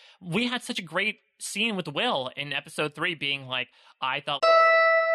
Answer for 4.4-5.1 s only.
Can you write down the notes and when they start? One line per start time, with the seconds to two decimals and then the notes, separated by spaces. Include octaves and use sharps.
4.43 E5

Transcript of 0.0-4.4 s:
we had such a great scene with Will in episode three being like, I thought